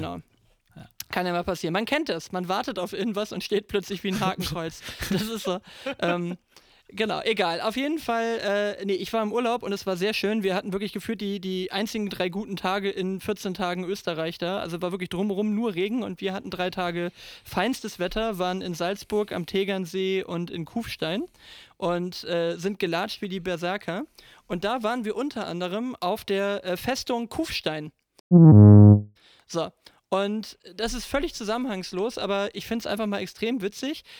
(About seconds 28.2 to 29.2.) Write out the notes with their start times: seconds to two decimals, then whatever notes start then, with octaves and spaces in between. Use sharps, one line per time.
28.31 F3
28.38 E3
28.45 D#3
28.52 G#2